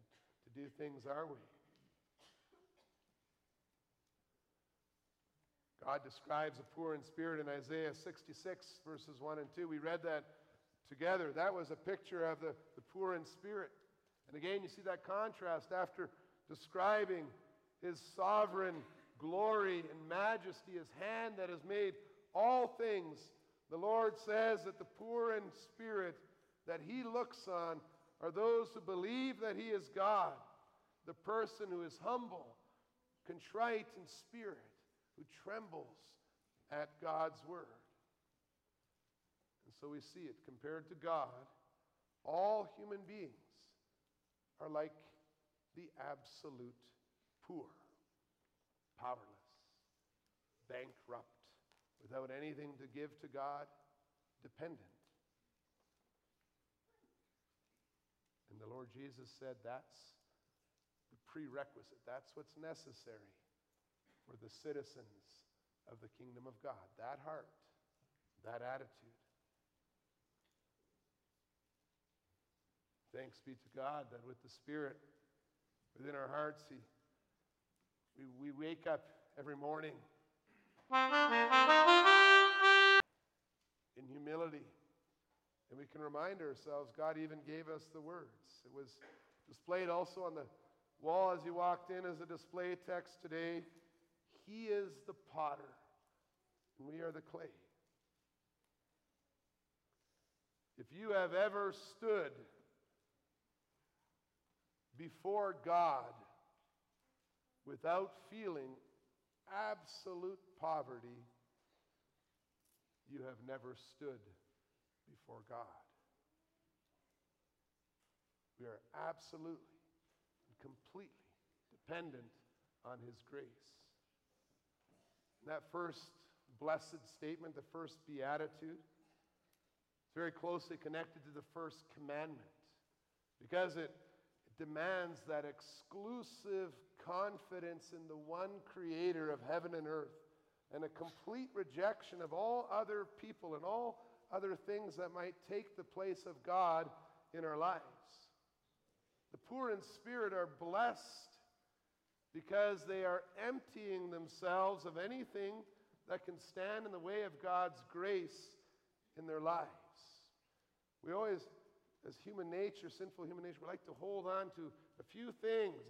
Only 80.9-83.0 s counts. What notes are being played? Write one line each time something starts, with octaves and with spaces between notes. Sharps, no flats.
C4
D4
A#3
C4
D#4
F4
G4
G4